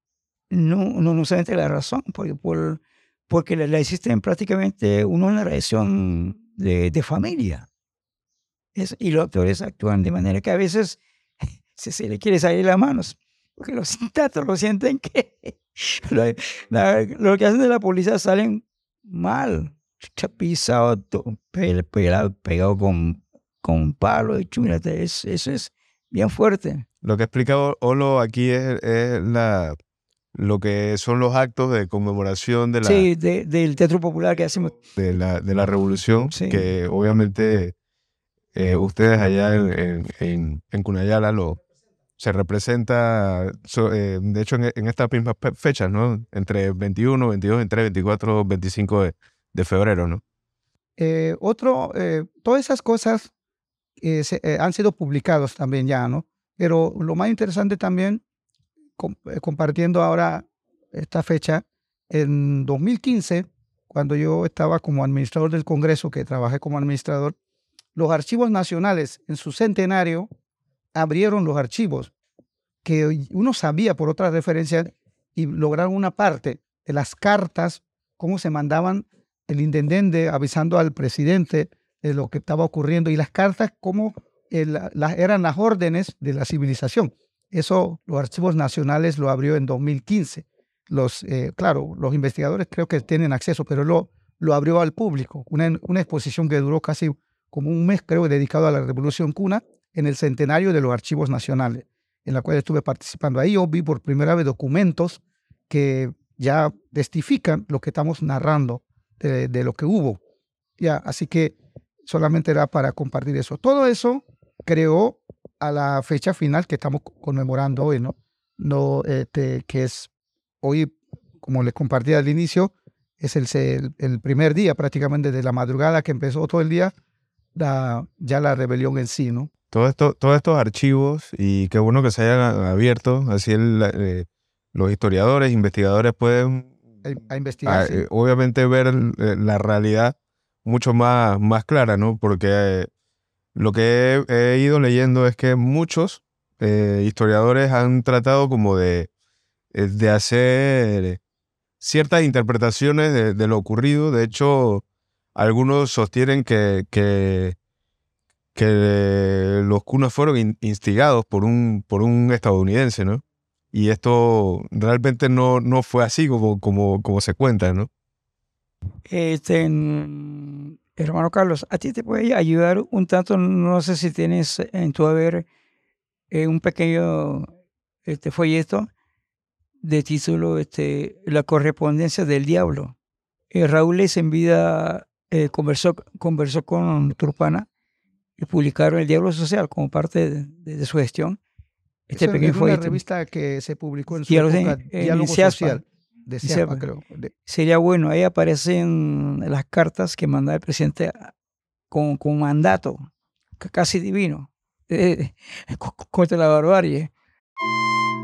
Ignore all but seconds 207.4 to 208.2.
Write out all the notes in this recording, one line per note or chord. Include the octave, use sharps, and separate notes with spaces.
B2 A3 E4 C6